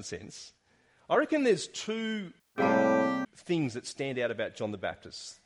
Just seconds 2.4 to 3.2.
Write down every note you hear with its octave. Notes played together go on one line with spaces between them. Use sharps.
A2 C3 G3 A#3 G4 G#4 F5 A5